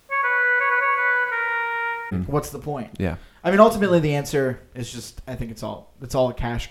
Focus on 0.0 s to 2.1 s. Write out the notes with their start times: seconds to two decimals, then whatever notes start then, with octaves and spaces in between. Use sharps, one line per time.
0.11 C#5
0.24 B4
0.60 C#5
0.71 B4
0.82 C#5
0.96 B4
1.25 B4
1.32 A#4